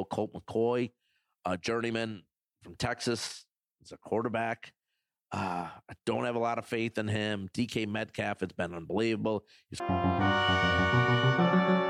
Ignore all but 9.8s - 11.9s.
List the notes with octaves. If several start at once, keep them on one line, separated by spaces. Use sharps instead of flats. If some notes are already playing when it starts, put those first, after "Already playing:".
Already playing: G3 C4 F4
F#2
F#2
G2 F#4 A#4 D5 F#5
F#2
F2
F#2
B2
B2
C3
F3 C#4 F#4 A4 D5
F#3
F#3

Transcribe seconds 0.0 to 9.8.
Colt McCoy, a journeyman from Texas, He's a quarterback. Uh, I don't have a lot of faith in him. DK Metcalf has been unbelievable. He's